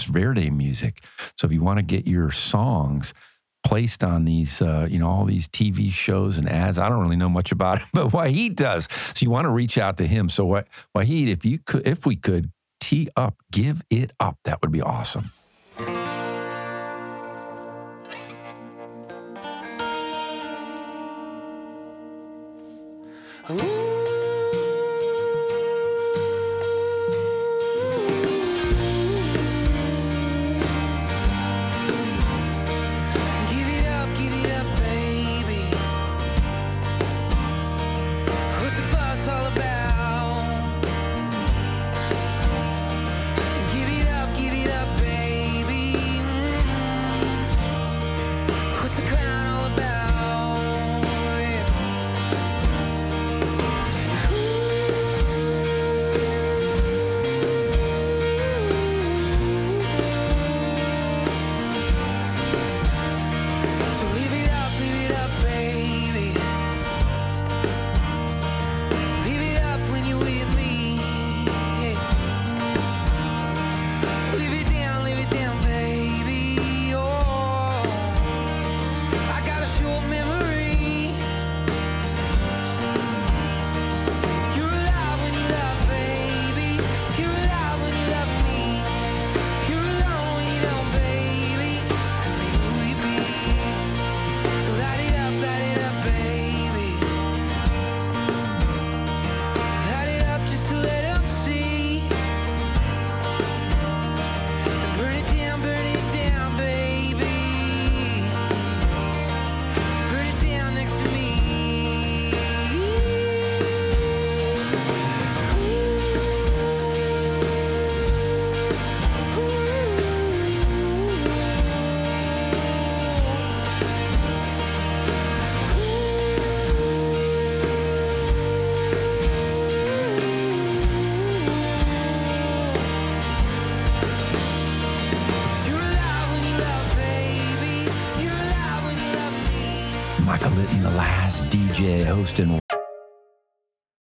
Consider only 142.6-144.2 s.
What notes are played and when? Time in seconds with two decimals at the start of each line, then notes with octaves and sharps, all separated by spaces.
142.70 G#4 D5 D#5 F5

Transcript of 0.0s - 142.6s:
Verde Music. So, if you want to get your songs, placed on these, uh, you know, all these TV shows and ads. I don't really know much about it, but Wahid does. So you want to reach out to him. So Wah- Wahid, if you could, if we could tee up, give it up, that would be awesome. Hosting